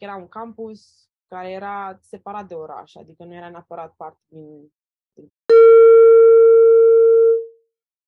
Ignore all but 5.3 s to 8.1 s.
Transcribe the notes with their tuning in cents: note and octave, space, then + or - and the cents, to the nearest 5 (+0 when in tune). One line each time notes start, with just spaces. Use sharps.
A#4 -40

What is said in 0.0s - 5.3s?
era un campus care era separat de oraș, adică nu era neapărat parte din, din